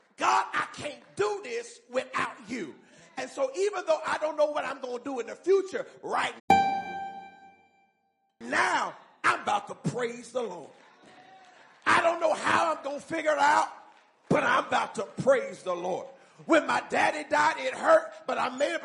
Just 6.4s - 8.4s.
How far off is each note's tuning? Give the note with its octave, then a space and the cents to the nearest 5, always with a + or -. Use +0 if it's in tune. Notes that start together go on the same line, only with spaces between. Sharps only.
G5 +0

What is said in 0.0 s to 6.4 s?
God, I can't do this without you. And so even though I don't know what I'm going to do in the future, right